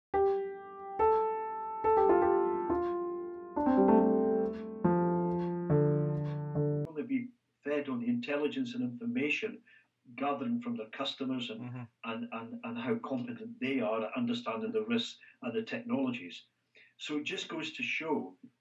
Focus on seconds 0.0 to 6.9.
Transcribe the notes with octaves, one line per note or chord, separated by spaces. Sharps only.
G4
A4
A4
G4
F4
G4
F4
D4
C4
G3
A3
A3
F3
D3
D3